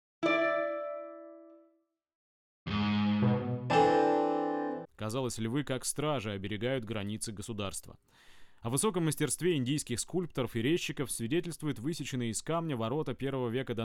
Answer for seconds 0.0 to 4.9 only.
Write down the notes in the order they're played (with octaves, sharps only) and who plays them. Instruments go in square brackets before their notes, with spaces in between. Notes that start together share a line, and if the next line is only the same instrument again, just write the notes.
[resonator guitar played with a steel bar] E4 D5
[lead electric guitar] D#2 G#2
[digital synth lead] B2
[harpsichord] E3 A4 [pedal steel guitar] C4 D4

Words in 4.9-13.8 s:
Казалось, львы, как стражи, оберегают границы государства. О высоком мастерстве индийских скульпторов и резчиков свидетельствуют высеченные из камня ворота первого века до